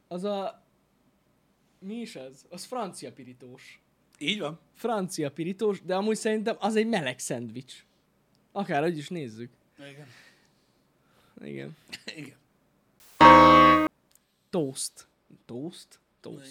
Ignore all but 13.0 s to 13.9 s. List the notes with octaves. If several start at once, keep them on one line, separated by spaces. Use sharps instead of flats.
E2 D#4 C5 C#6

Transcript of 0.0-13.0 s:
Az a... Mi is ez? Az francia pirítós. Így van. Francia pirítós, de amúgy szerintem az egy meleg szendvics. Akárhogy is nézzük. Igen. Igen. Igen.